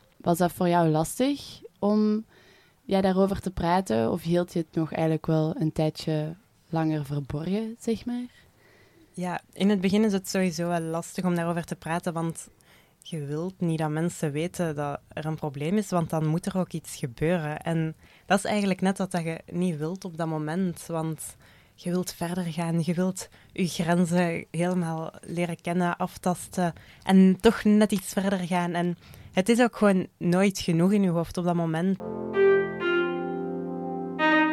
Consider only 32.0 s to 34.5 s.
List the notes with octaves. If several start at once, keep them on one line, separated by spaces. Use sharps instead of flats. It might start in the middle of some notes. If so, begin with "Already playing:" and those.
Already playing: F2 C3 F3 A3
G4
G2 F3 C4 F4 G4
D#4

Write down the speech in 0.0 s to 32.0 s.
Was dat voor jou lastig om ja, daarover te praten of hield je het nog eigenlijk wel een tijdje langer verborgen, zeg maar? Ja, in het begin is het sowieso wel lastig om daarover te praten, want je wilt niet dat mensen weten dat er een probleem is, want dan moet er ook iets gebeuren. En dat is eigenlijk net wat je niet wilt op dat moment, want je wilt verder gaan, je wilt je grenzen helemaal leren kennen, aftasten en toch net iets verder gaan. En het is ook gewoon nooit genoeg in je hoofd op dat moment.